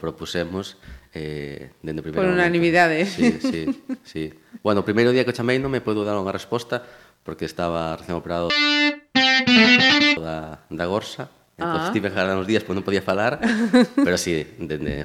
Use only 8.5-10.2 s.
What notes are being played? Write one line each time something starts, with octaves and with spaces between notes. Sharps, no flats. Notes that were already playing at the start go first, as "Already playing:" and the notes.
Already playing: D4
C4
B3
A3
B3
C4
D4
D4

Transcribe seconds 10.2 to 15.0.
da, da gorsa, entón ah. tive que agarrar uns días pois non podía falar, pero sí, dende